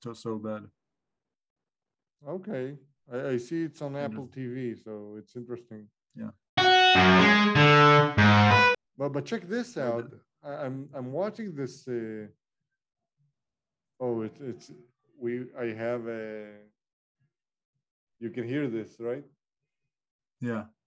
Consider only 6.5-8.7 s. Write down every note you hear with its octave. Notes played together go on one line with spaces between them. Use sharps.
F#4
F#2
G#3
D3
G#2
B4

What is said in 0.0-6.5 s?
so, so bad. Okay. I, I see it's on. Apple TV, so it's interesting. Yeah.